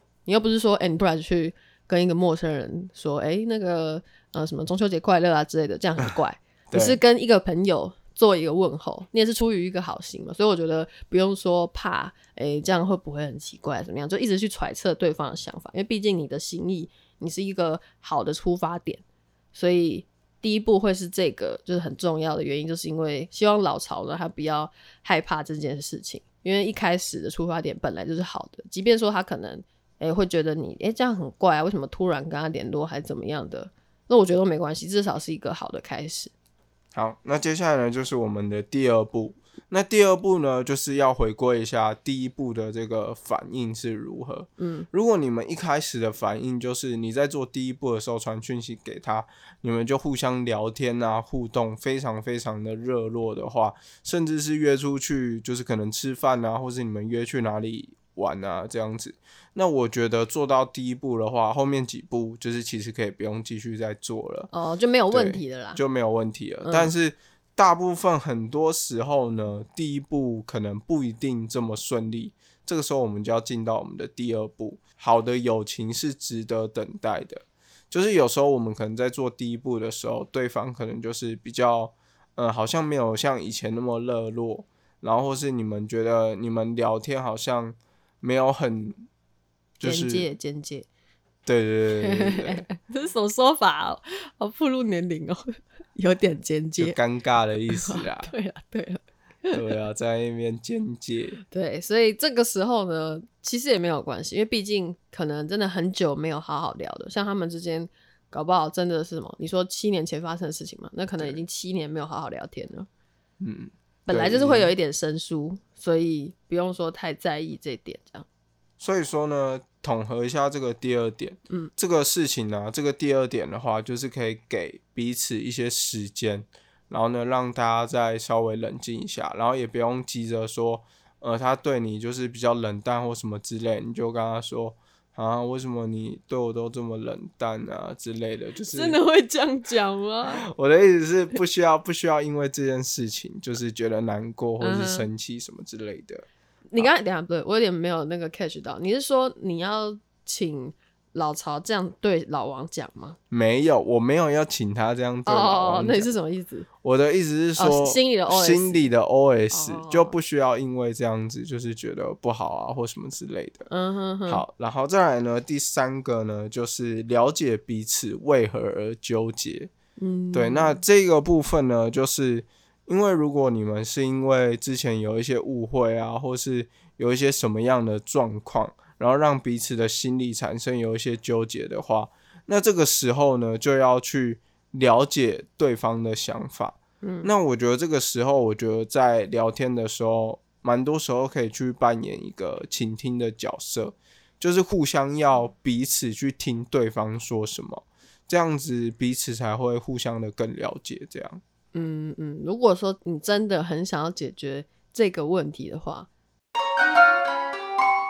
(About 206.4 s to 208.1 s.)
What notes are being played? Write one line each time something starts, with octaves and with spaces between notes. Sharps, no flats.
C#5 A#5
D#4 F#5 G6
F4 C#5 F6
C#4 B5
G4
C6 C#6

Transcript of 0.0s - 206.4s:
你又不是说，哎，你突然去跟一个陌生人说，哎，那个呃什么中秋节快乐啊之类的，这样很怪。你是跟一个朋友做一个问候，你也是出于一个好心嘛，所以我觉得不用说怕，哎，这样会不会很奇怪？怎么样？就一直去揣测对方的想法，因为毕竟你的心意。你是一个好的出发点，所以第一步会是这个，就是很重要的原因，就是因为希望老曹呢他不要害怕这件事情，因为一开始的出发点本来就是好的，即便说他可能诶会觉得你诶这样很怪啊，为什么突然跟他联络还怎么样的，那我觉得都没关系，至少是一个好的开始。好，那接下来呢就是我们的第二步。那第二步呢，就是要回归一下第一步的这个反应是如何。嗯，如果你们一开始的反应就是你在做第一步的时候传讯息给他，你们就互相聊天啊，互动非常非常的热络的话，甚至是约出去，就是可能吃饭啊，或是你们约去哪里玩啊这样子。那我觉得做到第一步的话，后面几步就是其实可以不用继续再做了。哦，就没有问题的啦，就没有问题了。但是。大部分很多时候呢，第一步可能不一定这么顺利。这个时候，我们就要进到我们的第二步。好的友情是值得等待的，就是有时候我们可能在做第一步的时候，对方可能就是比较，呃，好像没有像以前那么热络，然后或是你们觉得你们聊天好像没有很，就是简介简介。对对对对对， 这是什么说法哦？好暴露年龄哦，有点间接，尴尬的意思啦。对啊，对啊，对啊，在那边间接。对，所以这个时候呢，其实也没有关系，因为毕竟可能真的很久没有好好聊的，像他们之间搞不好真的是什么？你说七年前发生的事情嘛？那可能已经七年没有好好聊天了。嗯，本来就是会有一点生疏，所以不用说太在意这点，这样。所以说呢。统合一下这个第二点，嗯，这个事情呢，这个第二点的话，就是可以给彼此一些时间，然后呢，让大家再稍微冷静一下，然后也不用急着说，呃，他对你就是比较冷淡或什么之类，你就跟他说，啊，为什么你对我都这么冷淡啊之类的，就是真的会这样讲吗？我的意思是不需要不需要因为这件事情就是觉得难过或者是生气什么之类的。你刚才等下不对，我有点没有那个 catch 到。你是说你要请老曹这样对老王讲吗？没有，我没有要请他这样对老哦王，讲那你是什么意思？我的意思是说，哦心里的 OS 心里的 OS 哦就不需要因为这样子就是觉得不好啊或什么之类的。嗯哼哼，好，然后再来呢，第三个呢，就是了解彼此为何而纠结。嗯，对，那这个部分呢，就是因为如果你们是因为之前有一些误会啊，或是有一些什么样的状况，然后让彼此的心理产生有一些纠结的话，那这个时候呢，就要去了解对方的想法。嗯，那我觉得这个时候，我觉得在聊天的时候，蛮多时候可以去扮演一个倾听的角色，就是互相要彼此去听对方说什么，这样子彼此才会互相的更了解。这样，嗯嗯，如果说你真的很想要解决这个问题的话，